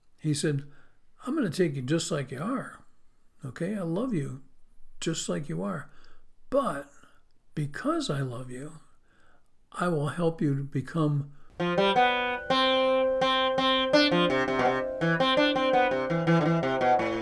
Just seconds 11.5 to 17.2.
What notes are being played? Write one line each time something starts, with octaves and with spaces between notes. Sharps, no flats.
F3
G3
B3
C4
C4
C4
D4
F3
C3
C3
B2
C3
E3
C4
D4
C4
B3
C3
E3
E3
D3
E3
C3
B2
A2